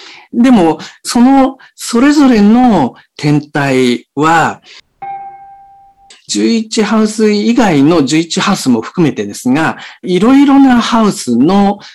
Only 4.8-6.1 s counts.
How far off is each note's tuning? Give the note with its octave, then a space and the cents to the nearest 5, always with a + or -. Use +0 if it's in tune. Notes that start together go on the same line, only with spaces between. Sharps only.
G5 +15